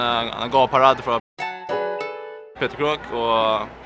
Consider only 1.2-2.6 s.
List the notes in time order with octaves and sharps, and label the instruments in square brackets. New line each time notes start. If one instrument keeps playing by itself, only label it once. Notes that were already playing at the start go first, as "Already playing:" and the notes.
[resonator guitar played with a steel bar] F#3 F#5 A5
[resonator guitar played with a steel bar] F#3 [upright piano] G#4 B4 D5
[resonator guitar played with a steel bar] A4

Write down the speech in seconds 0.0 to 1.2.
uh, en god parad från